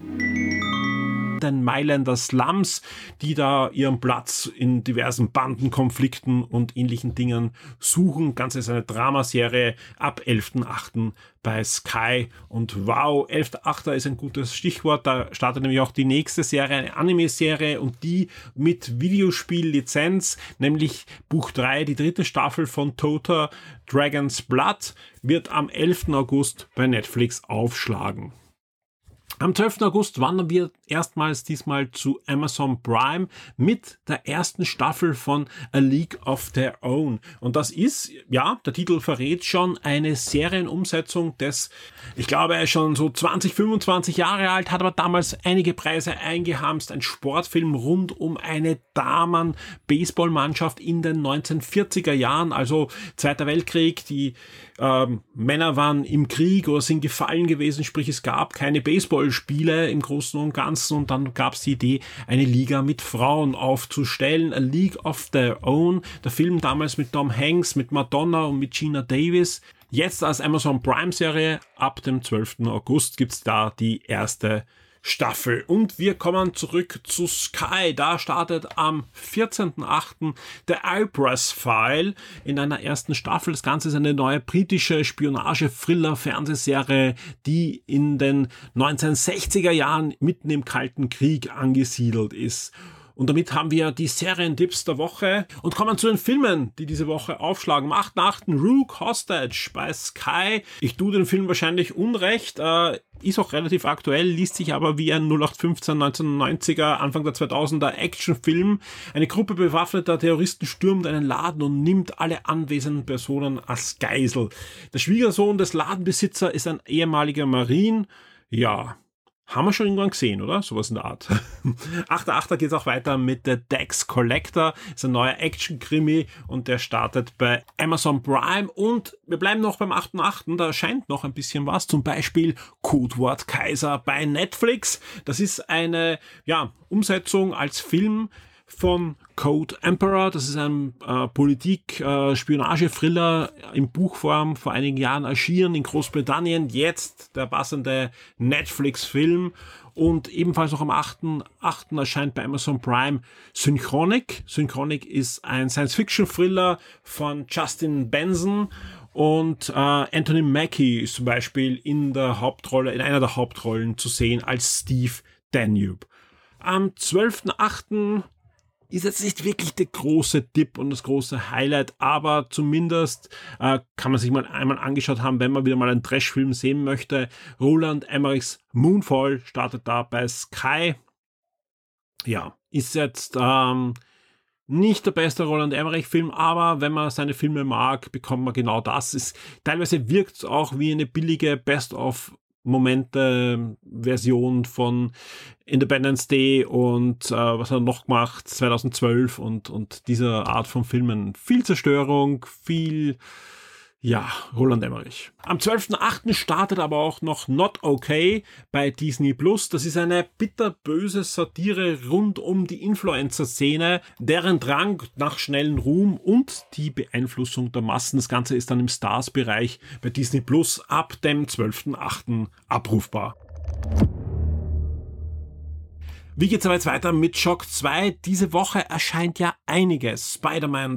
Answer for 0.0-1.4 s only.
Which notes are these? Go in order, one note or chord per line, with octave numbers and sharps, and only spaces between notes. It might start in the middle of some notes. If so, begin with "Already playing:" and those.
Already playing: F#2 E3 G#3 B3 D#4
B6
C#7
B2 G#3 C#4 B6
D#6
C#6
B6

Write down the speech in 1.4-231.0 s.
den Mailänder Slums, die da ihren Platz in diversen Bandenkonflikten und ähnlichen Dingen suchen. Ganze ist eine Dramaserie ab 11.8 bei Sky und wow, 11.8. ist ein gutes Stichwort. Da startet nämlich auch die nächste Serie, eine Anime-Serie und die mit Videospiellizenz, nämlich Buch 3, die dritte Staffel von Total Dragon's Blood, wird am 11. August bei Netflix aufschlagen. Am 12. August wandern wir erstmals diesmal zu Amazon Prime mit der ersten Staffel von A League of Their Own. Und das ist, ja, der Titel verrät schon, eine Serienumsetzung des, ich glaube, schon so 20, 25 Jahre alt, hat aber damals einige Preise eingehamst. Ein Sportfilm rund um eine Damen-Baseballmannschaft in den 1940er Jahren, also Zweiter Weltkrieg. Die ähm, Männer waren im Krieg oder sind gefallen gewesen, sprich es gab keine Baseballspiele im Großen und Ganzen und dann gab es die Idee, eine Liga mit Frauen aufzustellen, A League of Their Own. Der Film damals mit Tom Hanks, mit Madonna und mit Gina Davis. Jetzt als Amazon Prime Serie ab dem 12. August gibt's da die erste Staffel. Und wir kommen zurück zu Sky. Da startet am 14.8. der Ipress File in einer ersten Staffel. Das Ganze ist eine neue britische Spionage-Thriller-Fernsehserie, die in den 1960er Jahren mitten im Kalten Krieg angesiedelt ist. Und damit haben wir die Serientipps der Woche und kommen zu den Filmen, die diese Woche aufschlagen. Am 8.8. Rook Hostage bei Sky. Ich tue den Film wahrscheinlich unrecht, äh, ist auch relativ aktuell, liest sich aber wie ein 0815 1990er, Anfang der 2000er Actionfilm. Eine Gruppe bewaffneter Terroristen stürmt einen Laden und nimmt alle anwesenden Personen als Geisel. Der Schwiegersohn des Ladenbesitzer ist ein ehemaliger Marine. Ja, haben wir schon irgendwann gesehen, oder? Sowas in der Art. 8.8. geht es auch weiter mit The Dex Collector. Ist ein neuer Action-Krimi und der startet bei Amazon Prime. Und wir bleiben noch beim 8.8. Da erscheint noch ein bisschen was. Zum Beispiel Codewort Kaiser bei Netflix. Das ist eine, ja, Umsetzung als Film von Code Emperor. Das ist ein äh, Politik-Spionage-Thriller äh, in Buchform vor einigen Jahren erschienen in Großbritannien. Jetzt der passende Netflix-Film. Und ebenfalls noch am 8.8. erscheint bei Amazon Prime Synchronic. Synchronic ist ein Science-Fiction-Thriller von Justin Benson. Und äh, Anthony Mackie ist zum Beispiel in der Hauptrolle, in einer der Hauptrollen zu sehen als Steve Danube. Am 12.8 ist jetzt nicht wirklich der große Tipp und das große Highlight, aber zumindest äh, kann man sich mal einmal angeschaut haben, wenn man wieder mal einen Trash-Film sehen möchte. Roland Emmerichs Moonfall startet da bei Sky. Ja, ist jetzt ähm, nicht der beste Roland Emmerich-Film, aber wenn man seine Filme mag, bekommt man genau das. Ist, teilweise wirkt es auch wie eine billige Best-of Momente Version von Independence Day und äh, was hat er noch gemacht? 2012 und und dieser Art von Filmen. Viel Zerstörung viel ja, Roland Emmerich. Am 12.8. startet aber auch noch Not Okay bei Disney Plus. Das ist eine bitterböse Satire rund um die Influencer-Szene, deren Drang nach schnellen Ruhm und die Beeinflussung der Massen. Das Ganze ist dann im Stars-Bereich bei Disney Plus ab dem 12.8. abrufbar. Wie geht's aber jetzt weiter mit Shock 2? Diese Woche erscheint ja einiges. Spider-Man,